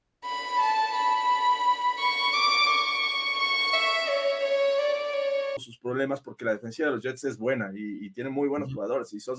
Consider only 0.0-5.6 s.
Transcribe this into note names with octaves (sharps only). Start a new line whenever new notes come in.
B5
A5
B5
C#6
D6
C#6
C#6
E5
C#5
C#5
D5
C#5